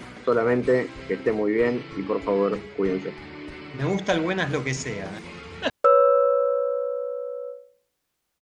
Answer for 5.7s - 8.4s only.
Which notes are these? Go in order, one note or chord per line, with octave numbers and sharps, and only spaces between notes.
B4 C#5 E6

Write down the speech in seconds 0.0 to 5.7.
Solamente que esté muy bien y por favor cuídense. Me gusta el buenas lo que sea.